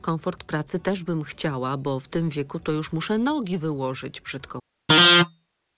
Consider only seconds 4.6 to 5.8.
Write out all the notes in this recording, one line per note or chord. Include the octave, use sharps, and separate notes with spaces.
D#3
F3